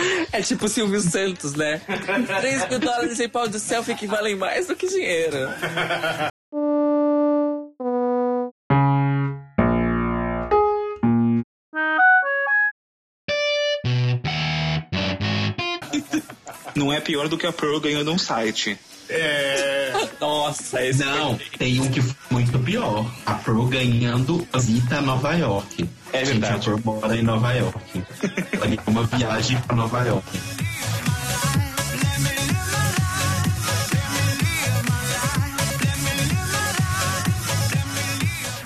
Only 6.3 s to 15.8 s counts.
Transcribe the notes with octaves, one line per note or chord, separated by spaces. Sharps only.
D4
B3
C#3
A#1
G#4
A#2
D#4
F#5
C#5
G#5
D5
B2
D#2 F#5
F#2 D4
G#2 F#4
F4